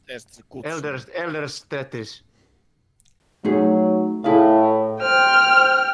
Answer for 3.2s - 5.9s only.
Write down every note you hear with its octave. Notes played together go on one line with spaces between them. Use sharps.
F#3 A3 D#4 G#4
A2 E4 G#4 F5
C5 G5 F6